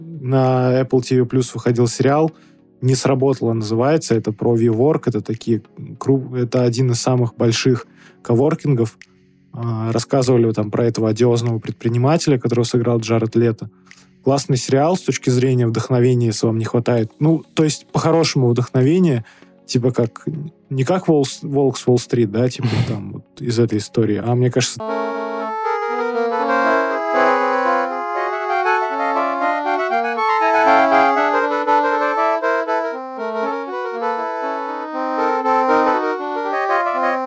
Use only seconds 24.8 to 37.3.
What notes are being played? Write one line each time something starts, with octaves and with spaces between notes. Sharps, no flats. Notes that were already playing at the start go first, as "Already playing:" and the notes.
Already playing: A3
C#4 A#4
A3
A4
G#4 A#4
A#4
B3
A#4
A#3 A#4
A4 B4
C#4
A#4 C5
E4
G#4
C4 B4 C#5
C4
F4
G#4
F#4 C#5 D#5
E5 F#5
F#4
F5 G5
A4 F#5 G#5
E5 F#5
C#4
D#5 F5
F4 D5 E5
D4 D#5 F5
F#4 F5 G5
E5 F#5
A#3 F5 G5
F#5 G#5
A4 C#6
A#5 C6
E4 G#5 A#5
F#5 G#5
C#4 F5 G5
G#4 F5 G5
D4 E5 F#5
A#4 C5
D4
A4 B4
D4 A4 B4
A#4 C5
A4
C5 D5
E4 D5 E5
E4 A#4 C5
E4 A4 B4
A#4
C4
A3 A#4
A#4
C#4 A4
A#4
F#4 B4
A#4
A#3
A4 B4
E4
C#4
D#4
C4
A4 A#4
C4 A4
D#4 A#4
A4 B4
F#4
A#4
D4
A#4
G4
C#5 D#5
F4 C#5 D#5
D5 E5
C4
C#5 D#5